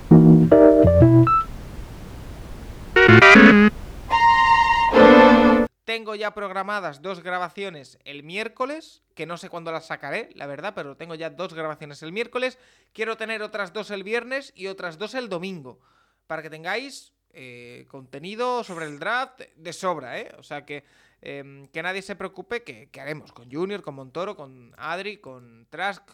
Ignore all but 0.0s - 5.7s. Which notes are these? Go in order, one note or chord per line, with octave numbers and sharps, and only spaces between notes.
E3 A#3 D#4 F#4
D#4 G4 A#4 D5 E5
F2 D5
B2 E4
E6
F#4 A#4
A2 F4 F#4
G4 D#5 F5 B5 D6
G#3 A3 B3 C#4
G#3
A#5 C6
A#3 B3 D4 A4 B4 C5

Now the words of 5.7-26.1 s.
Tengo ya programadas dos grabaciones el miércoles, que no sé cuándo las sacaré, la verdad, pero tengo ya dos grabaciones el miércoles. Quiero tener otras dos el viernes y otras dos el domingo, para que tengáis eh, contenido sobre el draft de sobra, ¿eh? O sea que, em, que nadie se preocupe que, haremos con Junior, con Montoro, con Adri, con Trask,